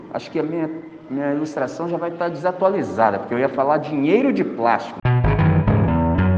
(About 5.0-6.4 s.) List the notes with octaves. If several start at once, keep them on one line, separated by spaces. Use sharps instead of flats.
B2
G#1 C#3
F#2 D#3 E3
D#1 G#2 C#3 E3
E2
F#2